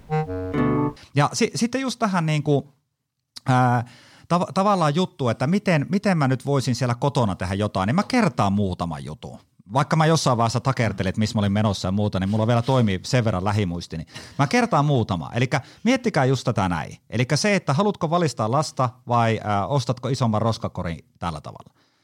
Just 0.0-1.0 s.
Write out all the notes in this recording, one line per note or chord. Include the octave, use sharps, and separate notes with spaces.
D#3
F#2
D2 B2 D3
D4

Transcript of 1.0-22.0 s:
Ja si- sitten just tähän niin kuin, ää, tav- tavallaan juttu, että miten, miten mä nyt voisin siellä kotona tehdä jotain, niin mä kertaan muutaman jutun. Vaikka mä jossain vaiheessa takertelin, että missä mä olin menossa ja muuta, niin mulla vielä toimii sen verran lähimuisti. Niin mä kertaan muutama. Eli miettikää just tätä näin. Eli se, että haluatko valistaa lasta vai äh, ostatko isomman roskakorin tällä tavalla.